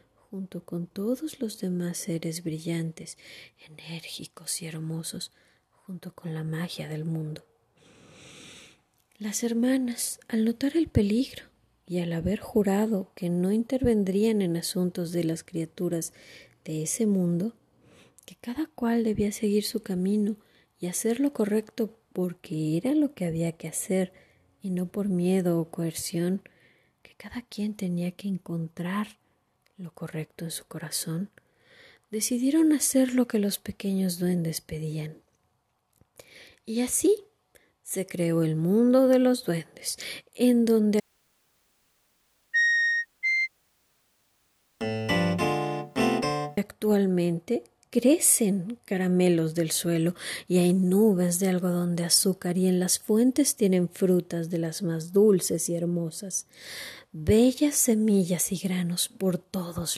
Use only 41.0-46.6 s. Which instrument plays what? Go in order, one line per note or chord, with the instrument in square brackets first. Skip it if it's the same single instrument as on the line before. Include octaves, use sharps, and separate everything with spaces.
[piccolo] A#6
C7
[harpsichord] A2
G2 F3 D4 B5
D3 G#3 F4
C3 A3 B3 F4
D3 C5